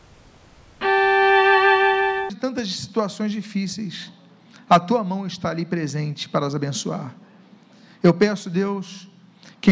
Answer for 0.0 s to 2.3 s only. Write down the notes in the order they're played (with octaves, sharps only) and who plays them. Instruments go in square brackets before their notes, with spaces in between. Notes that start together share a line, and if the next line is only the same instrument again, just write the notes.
[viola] G4 A5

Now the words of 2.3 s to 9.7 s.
de tantas situações difíceis, a tua mão está ali presente para as abençoar. Eu peço, Deus, que